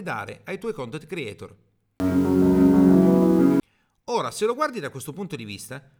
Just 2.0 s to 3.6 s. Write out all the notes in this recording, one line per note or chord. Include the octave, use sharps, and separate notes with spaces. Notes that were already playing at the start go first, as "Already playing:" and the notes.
Already playing: F#2
C#3
F#3
C#2
C#3
F#3
E3
B3
E4
C#3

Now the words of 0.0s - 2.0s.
dare ai tuoi content creator.